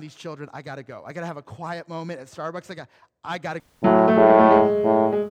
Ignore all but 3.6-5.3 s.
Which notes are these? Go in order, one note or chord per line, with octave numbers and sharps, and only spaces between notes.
A2 F#3
A3
A2 G#3
G#3
A3
G#3
A2
G#3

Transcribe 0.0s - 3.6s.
these children. I gotta go. I gotta have a quiet moment at Starbucks. I got, I gotta